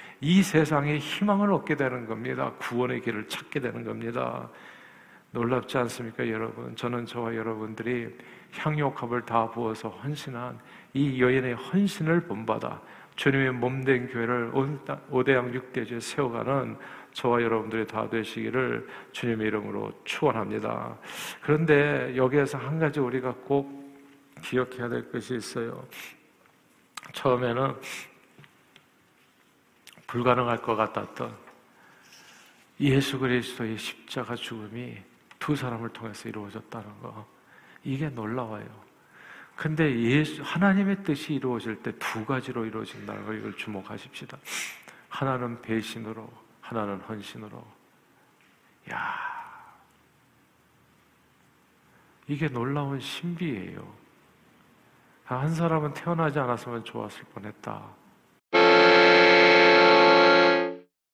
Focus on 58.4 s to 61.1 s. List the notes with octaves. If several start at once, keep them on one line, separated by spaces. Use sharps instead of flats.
F3 C#4 A4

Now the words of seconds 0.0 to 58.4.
이 세상에 희망을 얻게 되는 겁니다. 구원의 길을 찾게 되는 겁니다. 놀랍지 않습니까, 여러분? 저는 저와 여러분들이 향유옥합을 다 부어서 헌신한 이 여인의 헌신을 본받아 주님의 몸된 교회를 오대양 육대주에 세워가는 저와 여러분들이 다 되시기를 주님의 이름으로 축원합니다. 그런데 여기에서 한 가지 우리가 꼭 기억해야 될 것이 있어요. 처음에는 불가능할 것 같았던 예수 그리스도의 십자가 죽음이 두 사람을 통해서 이루어졌다는 거. 이게 놀라워요. 근데 예수, 하나님의 뜻이 이루어질 때 두 가지로 이루어진다는 걸 이걸 주목하십시다. 하나는 배신으로, 하나는 헌신으로. 야 이게 놀라운 신비예요. 한 사람은 태어나지 않았으면 좋았을 뻔했다.